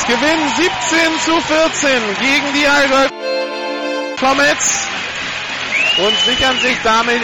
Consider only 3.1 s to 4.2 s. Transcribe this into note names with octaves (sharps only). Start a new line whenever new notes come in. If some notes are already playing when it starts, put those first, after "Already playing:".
Already playing: A3 D4 F4 A4
C5
C5
C5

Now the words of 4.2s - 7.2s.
Comets und sichern sich damit